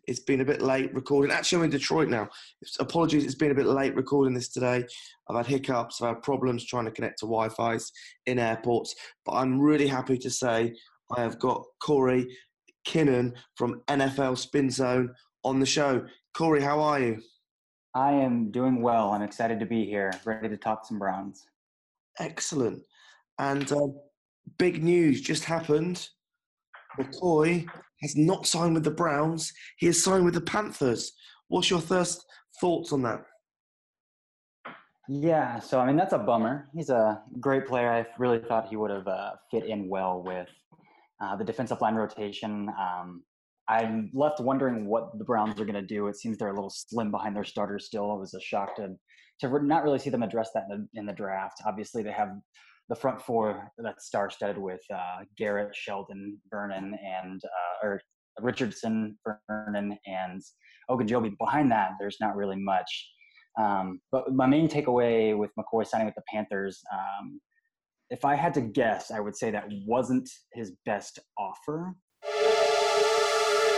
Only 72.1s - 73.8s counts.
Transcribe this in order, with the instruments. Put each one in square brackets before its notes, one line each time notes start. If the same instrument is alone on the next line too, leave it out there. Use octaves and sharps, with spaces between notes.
[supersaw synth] G#4 A4 D5 E5 F5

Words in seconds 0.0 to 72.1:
it's been a bit late recording. Actually, I'm in Detroit now. Apologies, it's been a bit late recording this today. I've had hiccups, I've had problems trying to connect to Wi Fi's in airports. But I'm really happy to say I have got Cory Kinnan from NFL Spin Zone on the show. Cory, how are you? I am doing well. I'm excited to be here, ready to talk some Browns. Excellent. And uh, big news just happened. McCoy has not signed with the Browns. He has signed with the Panthers. What's your first thoughts on that? Yeah, so I mean that's a bummer. He's a great player. I really thought he would have uh, fit in well with uh, the defensive line rotation. Um, I'm left wondering what the Browns are going to do. It seems they're a little slim behind their starters still. It was a shock to to not really see them address that in the, in the draft. Obviously, they have the front four that's star-studded with uh, Garrett, Sheldon, Vernon, and uh, or Richardson, Vernon, and Ogunjobi. Behind that, there's not really much. Um, but my main takeaway with McCoy signing with the Panthers, um, if I had to guess, I would say that wasn't his best offer.